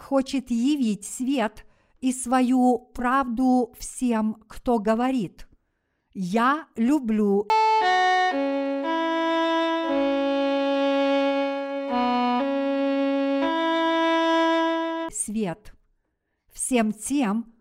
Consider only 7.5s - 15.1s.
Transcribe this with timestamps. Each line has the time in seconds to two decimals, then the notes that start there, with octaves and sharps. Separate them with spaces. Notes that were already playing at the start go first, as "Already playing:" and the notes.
Already playing: A4
7.83 F#4
8.34 C#4
8.85 E4
9.87 C#4
11.89 B3
12.40 C#4
13.42 E4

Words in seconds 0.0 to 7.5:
хочет явить свет и свою правду всем, кто говорит «Я люблю